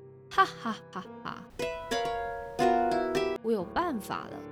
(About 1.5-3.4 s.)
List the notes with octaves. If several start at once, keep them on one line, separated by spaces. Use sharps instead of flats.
B4 E5
A#4 C#5 F5 B5
C#5
B3 F4 F#4 A#4
E4
G4 E5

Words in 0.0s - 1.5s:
：“哈哈哈哈！